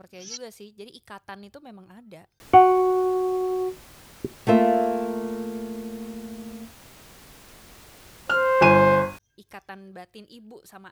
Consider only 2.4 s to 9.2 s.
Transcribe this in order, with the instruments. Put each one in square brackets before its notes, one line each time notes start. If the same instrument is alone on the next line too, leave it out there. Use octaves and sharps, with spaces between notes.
[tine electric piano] F#4 [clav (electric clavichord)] F#5
[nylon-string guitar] A3 A#3 F4 E5
[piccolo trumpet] C5 [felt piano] F6
[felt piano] G1 G#5 D#7